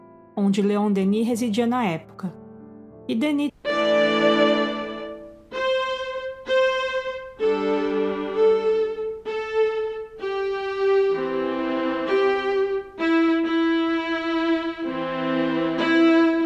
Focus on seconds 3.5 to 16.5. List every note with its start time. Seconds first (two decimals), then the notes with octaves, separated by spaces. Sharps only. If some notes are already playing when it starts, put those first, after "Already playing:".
3.68 E3 A3 D4 D5
5.54 C5
6.47 C5
7.40 G3 D4 A4
8.33 A4
9.26 A4
10.20 G4
11.13 E3 C4
12.06 G4
12.99 E4
13.45 E4
14.85 E3 C4
15.78 E4